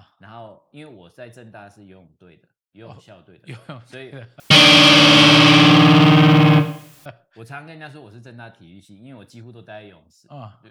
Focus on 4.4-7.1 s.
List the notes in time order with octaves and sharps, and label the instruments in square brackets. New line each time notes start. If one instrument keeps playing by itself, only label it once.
[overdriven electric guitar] D#3 D4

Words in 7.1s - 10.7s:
我常常跟人家说我是正大体育系，因为我几乎都待在游泳池啊。